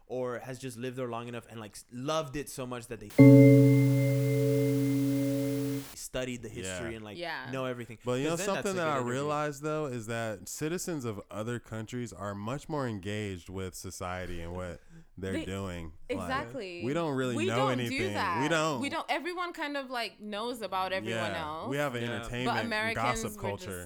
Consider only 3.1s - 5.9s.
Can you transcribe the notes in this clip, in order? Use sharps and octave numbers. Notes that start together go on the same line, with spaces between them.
C3 C#4 A4 C#5 C7